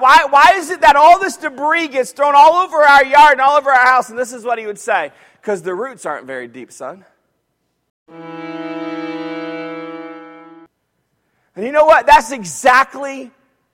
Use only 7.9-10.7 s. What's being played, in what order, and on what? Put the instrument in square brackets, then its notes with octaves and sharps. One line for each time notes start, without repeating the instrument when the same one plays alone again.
[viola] E3 [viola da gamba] D#4 E4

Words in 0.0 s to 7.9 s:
Why, why is it that all this debris gets thrown all over our yard and all over our house? And this is what he would say because the roots aren't very deep, son.